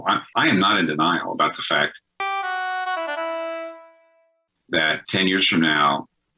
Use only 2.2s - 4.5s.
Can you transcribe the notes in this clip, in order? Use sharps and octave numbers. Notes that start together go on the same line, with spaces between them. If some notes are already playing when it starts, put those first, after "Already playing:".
Already playing: G4
F#4
F#4
E4
D4
E4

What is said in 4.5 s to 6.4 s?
that 10 years from now,